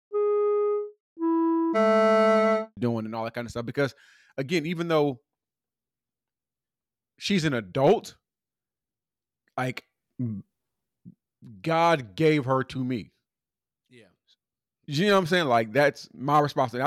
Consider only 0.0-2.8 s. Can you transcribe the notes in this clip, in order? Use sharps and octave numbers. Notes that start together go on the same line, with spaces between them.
G#4
E4
G#3 A3